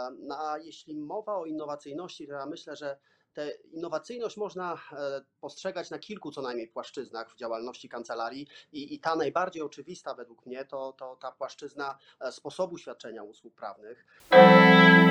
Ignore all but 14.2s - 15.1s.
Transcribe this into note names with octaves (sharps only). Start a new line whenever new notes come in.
F3 G3 C4 E4 A4 C5 F#5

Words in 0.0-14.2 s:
No, a jeśli mowa o innowacyjności, to ja myślę, że tę innowacyjność można e, postrzegać na kilku co najmniej płaszczyznach w działalności kancelarii i, i ta najbardziej oczywista według mnie to, to ta płaszczyzna e, sposobu świadczenia usług prawnych.